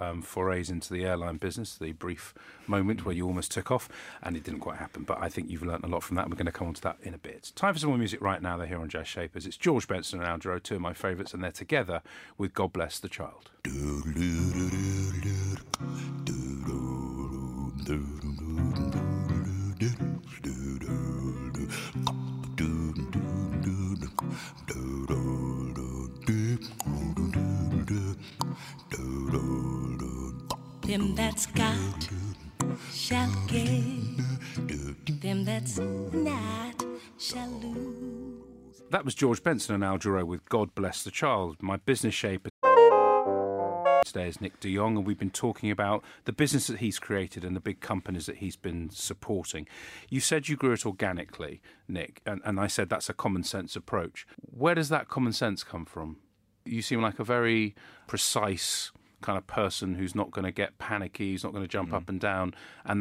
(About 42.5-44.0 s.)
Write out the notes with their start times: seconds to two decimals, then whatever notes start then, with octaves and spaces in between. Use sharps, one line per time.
42.64 G2 C5
42.77 A#4
42.89 G#4 C5
42.95 C4
43.25 G2
43.56 F3
43.86 C#5 F5